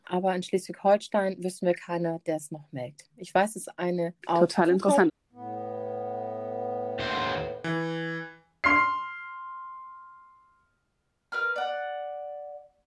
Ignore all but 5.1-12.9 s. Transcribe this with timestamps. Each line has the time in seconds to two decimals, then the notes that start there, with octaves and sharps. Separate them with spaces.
5.33 A2 B3
6.99 D#2 C5
7.64 E3
8.64 C6 F6 C7
11.32 A#4 B4 F6
11.56 D5 F#5